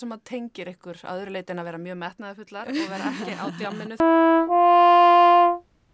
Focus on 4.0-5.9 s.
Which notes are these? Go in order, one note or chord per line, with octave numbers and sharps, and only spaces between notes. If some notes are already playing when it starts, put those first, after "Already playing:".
Already playing: E4
F4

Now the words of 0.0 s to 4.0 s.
sem að tengir ykkur að öðru leitin að vera mjög metnaði fullar og vera ekki á djamminu